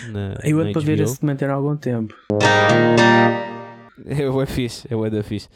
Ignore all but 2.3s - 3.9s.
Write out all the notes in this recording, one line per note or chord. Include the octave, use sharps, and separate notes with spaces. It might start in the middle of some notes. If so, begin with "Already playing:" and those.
Already playing: G#2
G3 A#3 D#4
A#2 D#3
G3 A#3 D#4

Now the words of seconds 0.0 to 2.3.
Na, eu ando para ver esse documentário há algum tempo.